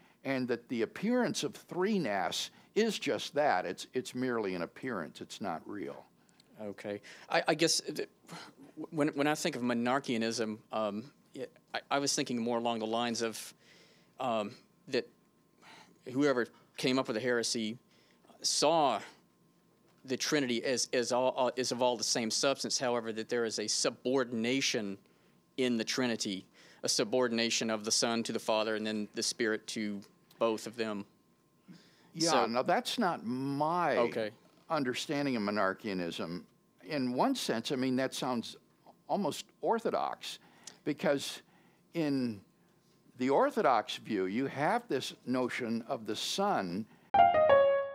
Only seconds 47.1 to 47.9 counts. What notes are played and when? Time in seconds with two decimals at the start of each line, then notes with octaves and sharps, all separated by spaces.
47.14 G5
47.19 F5
47.34 D#5
47.49 C#5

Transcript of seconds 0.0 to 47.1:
and that the appearance of threeness is just that. It's, it's merely an appearance, it's not real. Okay. I, I guess when, when I think of monarchianism, um, I, I was thinking more along the lines of um, that whoever came up with the heresy saw the Trinity as, as, all, uh, as of all the same substance, however, that there is a subordination in the Trinity, a subordination of the Son to the Father and then the Spirit to both of them. Yeah, So- now that's not my Okay. understanding of monarchianism. In one sense, I mean, that sounds almost orthodox because in the orthodox view, you have this notion of the Son